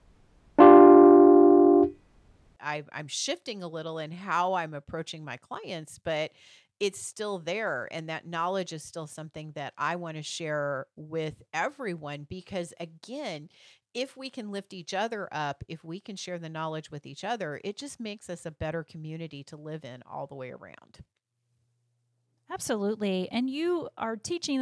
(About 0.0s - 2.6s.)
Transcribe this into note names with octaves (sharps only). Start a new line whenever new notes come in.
D4 F4 G4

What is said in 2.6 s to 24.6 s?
I I'm shifting a little in how I'm approaching my clients, but it's still there and that knowledge is still something that I want to share with everyone because again if we can lift each other up, if we can share the knowledge with each other, it just makes us a better community to live in all the way around. Absolutely. And you are teaching